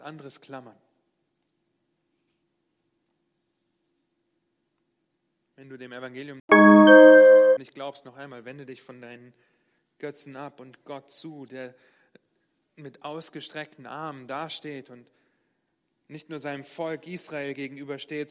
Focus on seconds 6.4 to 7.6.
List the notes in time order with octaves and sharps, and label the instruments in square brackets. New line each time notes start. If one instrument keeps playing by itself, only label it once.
[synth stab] G#3 C#6 G#6 [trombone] D#4
[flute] C5 [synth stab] G6